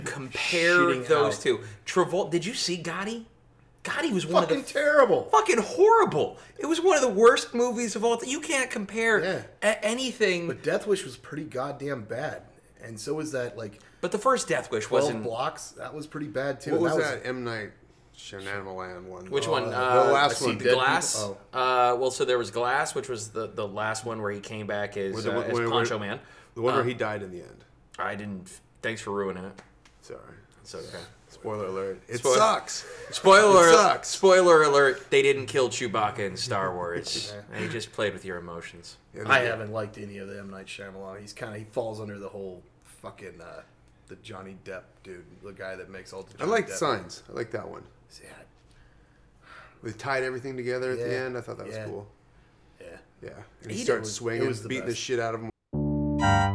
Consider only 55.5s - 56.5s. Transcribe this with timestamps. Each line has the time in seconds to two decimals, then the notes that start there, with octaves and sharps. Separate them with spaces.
55.74 D2 D4
56.21 G2 F5 G5 A#5 B5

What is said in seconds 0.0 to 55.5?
you compare Shitting those out. two. Travolta. Did you see Gotti? Gotti was one Fucking of the terrible. fucking horrible. It was one of the worst movies of all time. You can't compare Yeah. a- anything. But Death Wish was pretty goddamn bad, and so was that like But the first Death Wish wasn't. Blocks. That was pretty bad too. What And was that, M Night Shyamalan one? Which Oh, one? the Uh, last let's one. the Glass. People? Uh, well, so there was Glass, which was the, the last one where he came back as, Where the uh, as where- Poncho where- Man. The one where Uh, he died in the end. I didn't. Thanks for ruining it. Sorry. It's okay. Spoiler alert. It Spoil- sucks. Spoiler It alert! sucks. Spoiler alert! They didn't kill Chewbacca in Star Wars. They just played with your emotions. Yeah, I did. haven't liked any of the M Night Shyamalan. He's kind of he falls under the whole fucking uh, the Johnny Depp dude, the guy that makes all the. I Johnny like Depp Signs. I like that one. Yeah, We tied everything together at the end. I thought that was cool. yeah, Yeah. And he, He starts was- swinging, it was the beating the shit out of him